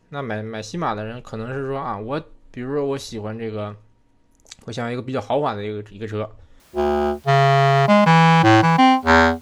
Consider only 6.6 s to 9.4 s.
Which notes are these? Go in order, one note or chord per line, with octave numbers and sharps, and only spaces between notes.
D2
C#3
G#3
E3
A2
E3
C4
E2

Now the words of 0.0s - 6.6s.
那买买新马的人，可能是说啊，我比如说我喜欢这个，我想要一个比较豪华的一个一个车，